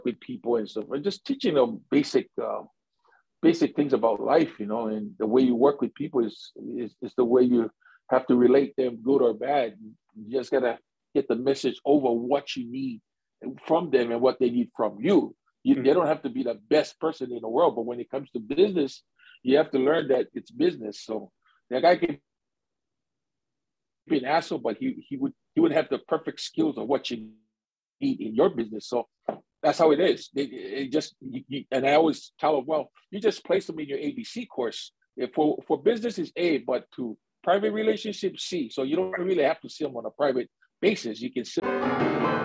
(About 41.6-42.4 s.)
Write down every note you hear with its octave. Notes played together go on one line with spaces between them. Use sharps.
G3 B3 C#4 C5
G#1 C3 G#4 D6
D3 F3 A#3 D#4 F#4 G4
A1 E3 E4 B4 C5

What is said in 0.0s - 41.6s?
with people and stuff. And just teaching them basic uh, basic things about life, you know. And the way you work with people is is, is the way you have to relate them, good or bad. You just gotta get the message over what you need from them and what they need from you. you mm-hmm. They don't have to be the best person in the world, but when it comes to business, you have to learn that it's business. So that guy can be an asshole, but he he would he would have the perfect skills of what you need in your business. So that's how it is. It, it just you, you, and I always tell them, well, you just place them in your ABC course. If for for business is A, but to private relationships C. So you don't really have to see them on a private basis. You can see